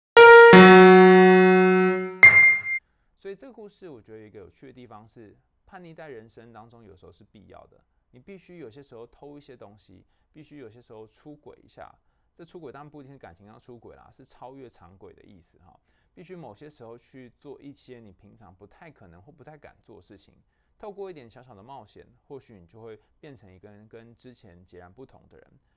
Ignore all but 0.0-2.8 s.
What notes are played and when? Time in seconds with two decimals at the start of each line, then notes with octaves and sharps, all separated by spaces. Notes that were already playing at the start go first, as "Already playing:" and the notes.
0.17 A#4
0.53 F#3
2.23 C7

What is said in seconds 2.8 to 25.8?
所以这个故事我觉得一个有趣的地方是，叛逆在人生当中有时候是必要的，你必须有些时候偷一些东西，必须有些时候出轨一下。这出轨当然不一定是感情上出轨啦，是超越常轨的意思哈。必须某些时候去做一些你平常不太可能或不太敢做的事情，透过一点小小的冒险，或许你就会变成一个跟之前截然不同的人，